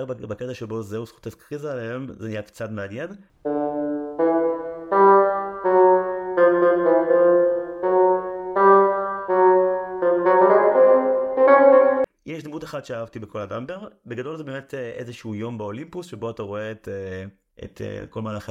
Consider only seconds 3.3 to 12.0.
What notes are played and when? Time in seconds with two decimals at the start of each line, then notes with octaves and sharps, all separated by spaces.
3.45 D3
4.19 E3
4.91 G3
5.64 F#3
6.37 F3
6.61 F3
6.85 E3
7.09 F3
7.83 F#3
8.56 G3
9.29 F#3
10.02 F3
10.25 F#3
10.41 G3
10.50 G#3
10.74 C4
11.37 C4
11.47 C#4
11.72 C4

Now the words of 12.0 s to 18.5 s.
יש דמות אחת שאהבתי בכל הדמבר בגדול זה באמת איזשהו יום באולימפוס שבו אתה רואה את את כל מהלכי